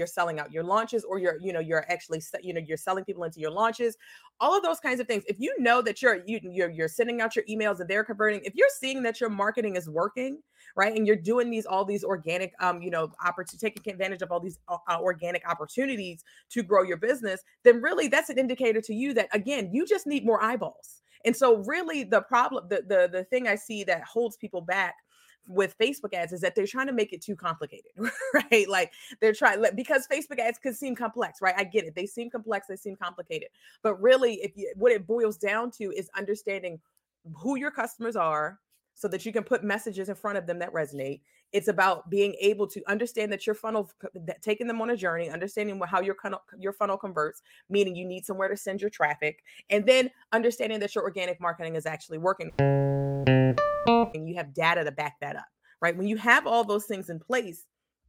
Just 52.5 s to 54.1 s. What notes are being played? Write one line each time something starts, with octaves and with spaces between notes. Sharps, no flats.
C#3
C3
D5
A#3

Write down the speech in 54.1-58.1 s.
and you have data to back that up. Right? When you have all those things in place,